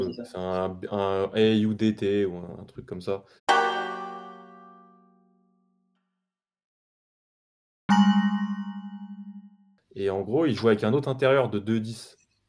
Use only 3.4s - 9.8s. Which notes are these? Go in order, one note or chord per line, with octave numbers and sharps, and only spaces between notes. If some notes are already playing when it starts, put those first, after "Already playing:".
F#3 A#3 F#4 G4
G3 G#3 G#5 A#5 A#6 F#7